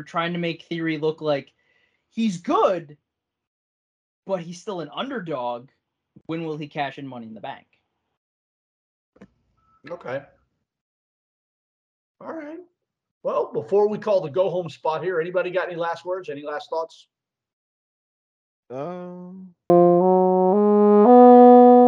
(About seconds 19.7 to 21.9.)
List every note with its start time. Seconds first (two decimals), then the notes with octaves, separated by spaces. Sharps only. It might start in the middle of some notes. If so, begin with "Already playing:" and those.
Already playing: F3
20.01 F#3
20.53 G#3
21.05 B3